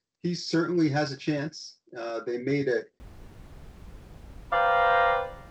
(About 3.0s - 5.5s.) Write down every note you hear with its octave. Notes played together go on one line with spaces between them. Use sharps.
B4 C5 D5 F5 G5 A#5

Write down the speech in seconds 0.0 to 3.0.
he certainly has a chance. Uh, they made a